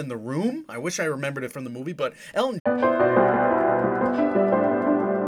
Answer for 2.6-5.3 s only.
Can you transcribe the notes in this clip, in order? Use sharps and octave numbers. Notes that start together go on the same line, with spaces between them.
B3 D5
E4 C5
B2 D5
C2 C5
B3 B4
E4
B2
C2
B3 C5
D4 E5
G3 D5
A2 C5
B3
D4
G3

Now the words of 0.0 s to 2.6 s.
in the room. I wish I remembered it from the movie, but Elton